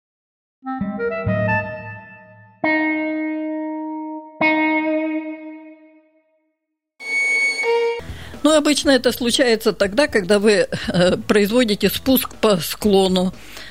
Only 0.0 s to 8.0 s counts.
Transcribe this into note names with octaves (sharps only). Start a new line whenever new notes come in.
C4
G3 G#3
A#4
E5
A2 F#3 G3 D#5
A5
D#4
D#4
C#7
A#4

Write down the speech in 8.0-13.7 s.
Ну, обычно это случается тогда, когда вы э, производите спуск по склону.